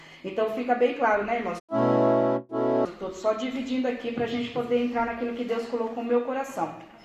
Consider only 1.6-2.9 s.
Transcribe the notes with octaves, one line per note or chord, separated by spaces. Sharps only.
B2 A3 C#4 E4
B2 A3 C#4 E4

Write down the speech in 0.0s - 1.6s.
Então fica bem claro, né, irmãos?